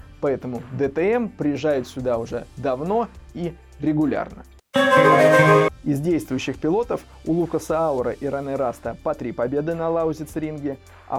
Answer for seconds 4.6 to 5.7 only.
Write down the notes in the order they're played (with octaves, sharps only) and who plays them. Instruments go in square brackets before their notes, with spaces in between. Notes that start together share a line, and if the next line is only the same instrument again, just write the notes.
[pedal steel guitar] C4 [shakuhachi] C#5
[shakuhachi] C5
[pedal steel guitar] D#3
[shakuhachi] G#4
F5
[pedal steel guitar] D#3 [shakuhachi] D#5
[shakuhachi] C5
[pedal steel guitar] D#3
[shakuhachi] G#4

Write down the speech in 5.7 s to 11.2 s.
Из действующих пилотов у Лукаса Аура и Рене Раста по три победы на Лаузиц-ринге, а